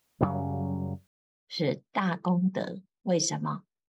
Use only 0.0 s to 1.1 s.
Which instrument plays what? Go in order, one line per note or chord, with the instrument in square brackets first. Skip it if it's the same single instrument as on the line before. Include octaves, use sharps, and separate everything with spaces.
[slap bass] F#2 C#3 F#3 G3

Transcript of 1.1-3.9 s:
是大功德。为什么？